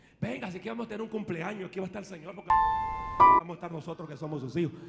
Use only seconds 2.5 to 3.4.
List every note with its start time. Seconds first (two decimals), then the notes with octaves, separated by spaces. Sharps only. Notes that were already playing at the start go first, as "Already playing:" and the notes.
Already playing: A5 C6
3.20 B5 D6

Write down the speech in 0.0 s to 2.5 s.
Venga, si que vamos a tener un cumpleaños, aquí va a estar el Señor porque